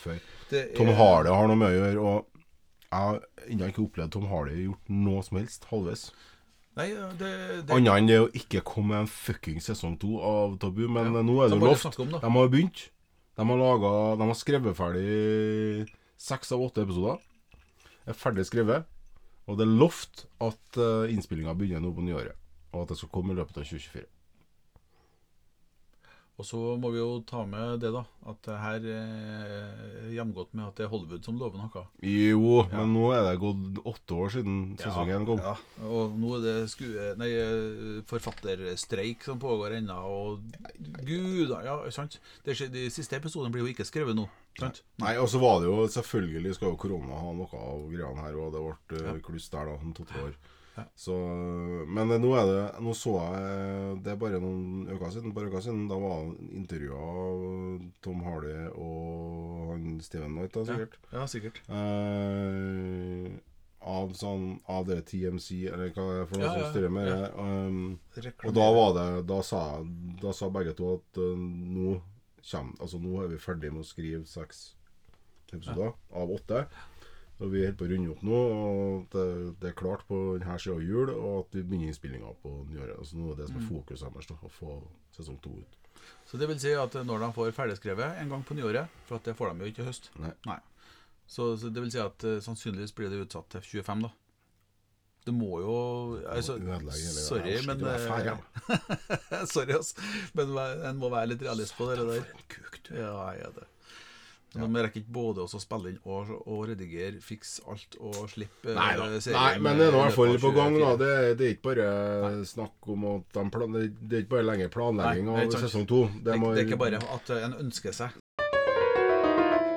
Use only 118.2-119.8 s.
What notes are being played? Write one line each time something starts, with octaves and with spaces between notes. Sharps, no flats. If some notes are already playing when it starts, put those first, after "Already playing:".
D5
C#5
C5
A#4
B4
F#4
E4
D#4
F4
E4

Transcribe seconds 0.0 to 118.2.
Det Tom er- Hardy har noe med å gjøre. Og jeg har ennå ikke opplevd Tom Hardy gjort noe som helst halvveis. Nei, det, det Annet enn det å ikke komme med en fucking sesong to av Tabu. Men Ja, nå er det jo lovt. De har begynt. De har, laget, de har skrevet ferdig seks av åtte episoder. Er ferdig skrevet. Og det er lovt at uh, innspillinga begynner nå på nyåret. Og at det skal komme i løpet av 2024. Og så må vi jo ta med det, da. At det her er hjemgått med at det er Hollywood som lover noe. Jo, men nå er det gått åtte år siden sesong én kom. Ja, og nå er det skue... Nei, forfatterstreik som pågår ennå, og gud Ja, sant? Det de siste episodene blir jo ikke skrevet nå. Sant? Nei, og så var det jo Selvfølgelig skal jo korona ha noe av greiene her, og det ble kluss der, da, to-tre år. Så, men nå er det Nå så jeg Det er bare noen uker siden, Bare uker siden. Da var det intervjua av Tom Hardy og han Steven Knight, da, sikkert. Ja, sikkert. Eh, av sånn Av det TMC, eller hva det er for noe Ja, som styrer med ja. det. Um, og da var det Da sa, da sa begge to at uh, nå kommer Altså nå er vi ferdig med å skrive seks episoder av åtte. Og vi holder på å runde opp nå, og det, det er klart på denne sida av jul, og at vi begynner innspillinga på nyåret. Altså nå er det Mm. som er fokuset deres, å få sesong to ut. Så det vil si at når de får ferdigskrevet en gang på nyåret, for at det får de jo ikke i høst Nei. Så, så det vil si at eh, sannsynligvis blir det utsatt til 25, da. Det må jo altså, Sorry, men eh. Sorry, ass. Men en må være litt realist på det der. Ja, jeg er det. Men De rekker ikke både å spille inn og, og redigere, fikse alt og slippe Nei eh, Nei, men det er nå i hvert fall på gang. da Det, det er ikke bare snakk om at de plan, det, er ikke bare lenger planlegging Nei, av sesong to. Det, det er ikke bare at en ønsker seg.